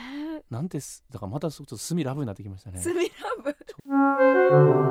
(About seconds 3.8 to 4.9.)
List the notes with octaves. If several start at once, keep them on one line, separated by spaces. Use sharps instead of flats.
C#4
C5
F#4
D3
C3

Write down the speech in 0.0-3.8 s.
なんてすだからまたちょっと墨ラブになってきましたね。ちょ墨ラブっ